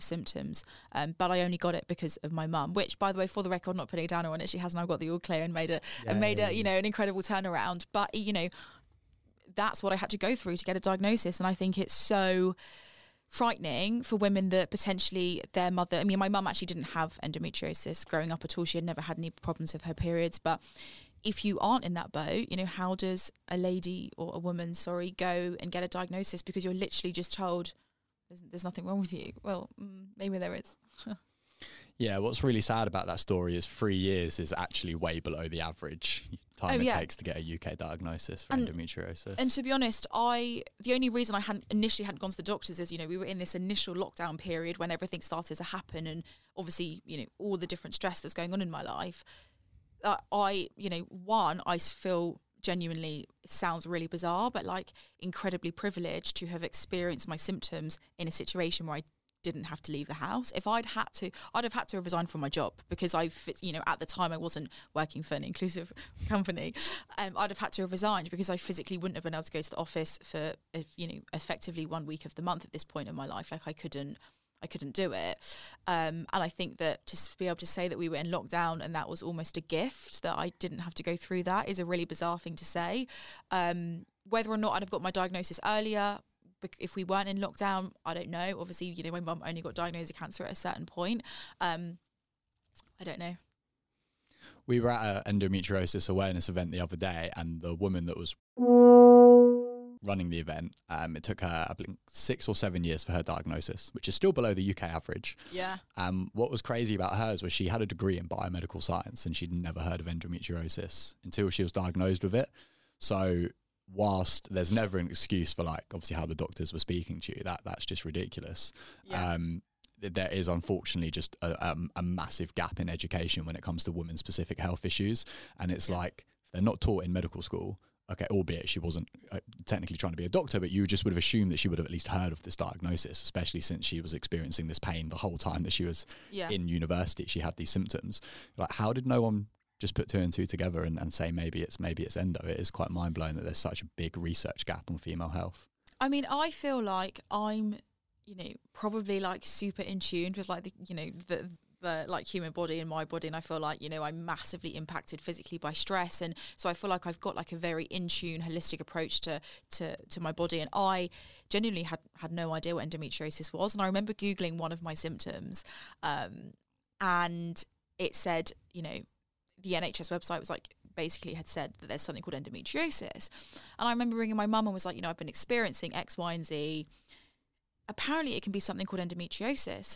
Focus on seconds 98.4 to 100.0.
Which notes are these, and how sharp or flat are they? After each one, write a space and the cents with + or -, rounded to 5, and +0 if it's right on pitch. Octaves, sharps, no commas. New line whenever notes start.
B3 -25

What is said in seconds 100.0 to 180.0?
running the event, um, it took her, I think, six or seven years for her diagnosis, which is still below the UK average. Yeah. Um, what was crazy about hers was she had a degree in biomedical science, and she'd never heard of endometriosis until she was diagnosed with it. So, whilst there's never an excuse for like obviously how the doctors were speaking to you, that that's just ridiculous. Yeah. Um, there is unfortunately just a, a, a, massive gap in education when it comes to women specific health issues. And it's Yeah. like they're not taught in medical school. Okay, albeit she wasn't uh, technically trying to be a doctor, but you just would have assumed that she would have at least heard of this diagnosis, especially since she was experiencing this pain the whole time that she was Yeah. in university. She had these symptoms. Like, how did no one just put two and two together and, and say maybe it's maybe it's endo? It is quite mind blowing that there's such a big research gap on female health. I mean, I feel like I'm, you know, probably like super in tune with like the, you know, the the like human body and my body, and I feel like you know I'm massively impacted physically by stress, and so I feel like I've got like a very in tune, holistic approach to to to my body, and I genuinely had had no idea what endometriosis was, and I remember googling one of my symptoms, um, and it said, you know, the NHS website was like basically had said that there's something called endometriosis. And I remember ringing my mum and was like, you know, I've been experiencing X, Y, and Z. Apparently, it can be something called endometriosis.